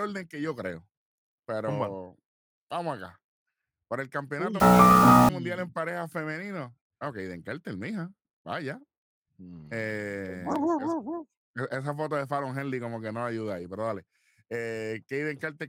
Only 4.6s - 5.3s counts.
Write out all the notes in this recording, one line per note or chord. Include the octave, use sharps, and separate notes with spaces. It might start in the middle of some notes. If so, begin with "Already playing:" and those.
B1 E6
D6
D#6
B2 D#6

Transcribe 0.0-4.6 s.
orden que yo creo. Pero vamos acá. Para el campeonato